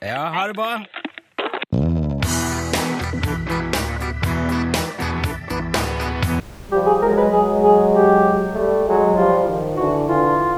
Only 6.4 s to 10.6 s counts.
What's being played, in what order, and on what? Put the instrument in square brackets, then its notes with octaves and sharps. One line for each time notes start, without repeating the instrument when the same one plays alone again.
[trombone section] F3 G3 [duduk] G4
[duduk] G#4
[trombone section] F#3 G#3 [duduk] A#4
[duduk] B4
[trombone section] F#3 G#3 [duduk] G#4
[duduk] G#4
G4
[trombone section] G3 A3
F#3 G#3
[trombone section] F3 G3 [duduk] F4
[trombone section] D#3 F3
[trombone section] D3 E3 [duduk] F#4
[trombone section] D3 E3 [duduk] F4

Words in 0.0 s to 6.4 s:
Ja, ha det bra.